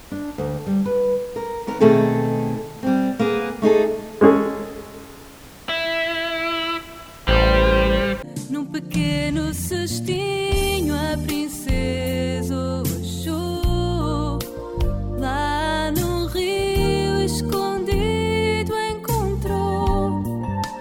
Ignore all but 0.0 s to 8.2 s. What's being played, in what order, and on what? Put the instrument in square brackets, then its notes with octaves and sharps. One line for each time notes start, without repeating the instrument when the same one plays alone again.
[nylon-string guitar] D4
D2
G3
B4
[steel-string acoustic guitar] A#4
D#2 B3 A#4
B2 D#3 A3 C4 G#4 A4
G3 C4
A#3 B3 G#4
A3 D#4 G#4 A4
[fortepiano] G#3 C#4 G#4 A4
[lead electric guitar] E4
[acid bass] A1 [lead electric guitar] G3 [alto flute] C5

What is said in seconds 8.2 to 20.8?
num pequeno cestinho a princesa Oxô, lá num rio escondido encontrou